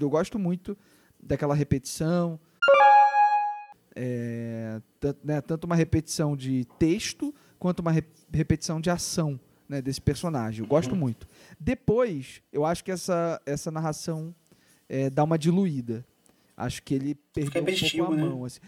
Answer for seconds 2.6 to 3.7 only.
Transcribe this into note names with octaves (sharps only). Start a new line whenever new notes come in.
F6
C#5
D6
G#5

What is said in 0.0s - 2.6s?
Eu gosto muito daquela repetição,